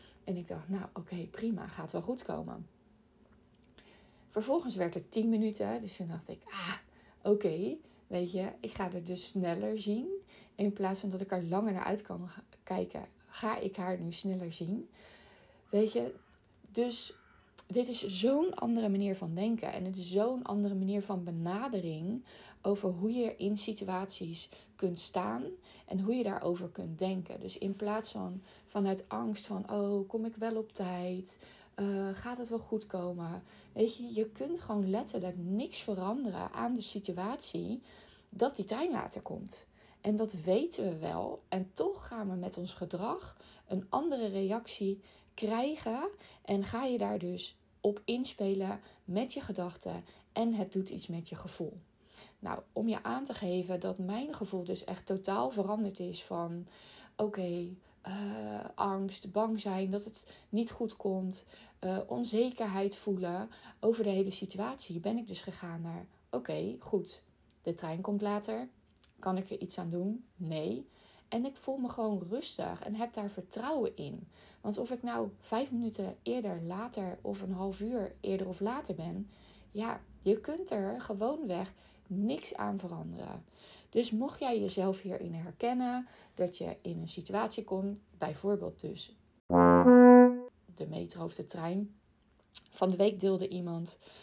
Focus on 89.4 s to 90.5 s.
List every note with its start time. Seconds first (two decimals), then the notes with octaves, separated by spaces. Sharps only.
89.51 F2
89.84 B3